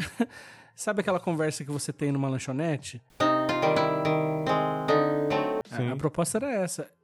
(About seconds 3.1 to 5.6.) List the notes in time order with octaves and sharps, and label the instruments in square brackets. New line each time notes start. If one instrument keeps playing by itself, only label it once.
[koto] C3 D#4
F4
D#3 G3
E4
D#3
G#3 C4
D3 D#4
F#3 A3 C4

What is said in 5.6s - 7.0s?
A, a, proposta era essa.